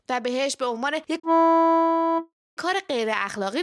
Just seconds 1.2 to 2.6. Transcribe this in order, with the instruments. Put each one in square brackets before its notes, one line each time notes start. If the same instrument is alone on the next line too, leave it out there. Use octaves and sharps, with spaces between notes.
[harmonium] E4